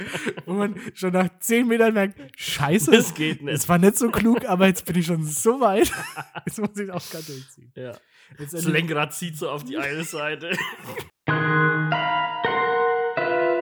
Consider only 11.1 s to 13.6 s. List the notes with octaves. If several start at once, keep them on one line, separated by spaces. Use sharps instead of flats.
D#3 G#4 C6 F#6
F5 A#5 B5
A#4 F#5 C6
F4 B4 E5